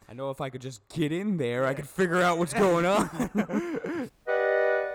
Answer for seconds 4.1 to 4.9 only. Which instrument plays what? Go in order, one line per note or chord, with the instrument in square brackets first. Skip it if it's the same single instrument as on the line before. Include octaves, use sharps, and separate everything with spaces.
[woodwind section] G4 B4 D5 D#5 F#5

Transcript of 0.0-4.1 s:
I know if I could just get in there, I could figure out what's going on.